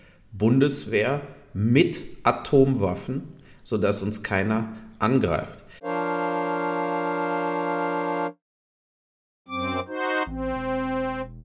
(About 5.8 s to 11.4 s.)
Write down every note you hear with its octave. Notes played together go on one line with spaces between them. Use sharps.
F3 D4 A#4 C5 C#5 F5
F#2 C4 D6
D#4 F#4 C5
A1 C4
E1